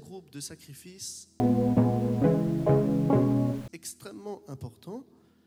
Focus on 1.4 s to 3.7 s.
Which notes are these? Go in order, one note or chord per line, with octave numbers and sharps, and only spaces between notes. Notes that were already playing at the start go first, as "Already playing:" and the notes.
Already playing: A#2 G#3 B3
A#2 G#3 B3
C#3 E3 G#3
C#3 E3 G#3
B2 G#3 C#4